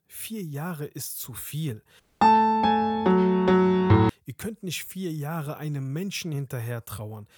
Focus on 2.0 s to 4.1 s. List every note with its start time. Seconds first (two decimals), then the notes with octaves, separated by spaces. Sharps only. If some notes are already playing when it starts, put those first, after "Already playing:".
2.21 A3 A5
2.63 A3 G#5
3.06 F#3
3.48 F#3
3.90 A2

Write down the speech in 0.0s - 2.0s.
Vier Jahre ist zu viel.